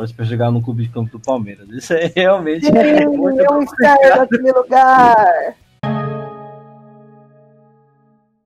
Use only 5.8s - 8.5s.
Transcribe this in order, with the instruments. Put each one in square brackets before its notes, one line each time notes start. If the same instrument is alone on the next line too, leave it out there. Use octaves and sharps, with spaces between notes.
[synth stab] C#3 A3 D#5 G#5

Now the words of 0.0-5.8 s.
horas para chegar no clube de campo do Palmeiras. Isso é realmente. Sim, é muito eu naquele lugar!